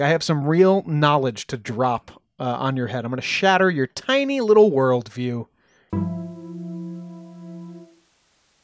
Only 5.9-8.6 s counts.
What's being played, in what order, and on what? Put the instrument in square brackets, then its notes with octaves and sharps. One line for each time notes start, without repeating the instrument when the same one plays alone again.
[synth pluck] G2 [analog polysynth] F3 E4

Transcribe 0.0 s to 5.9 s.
I have some real knowledge to drop uh, on your head. I'm going to shatter your tiny little worldview.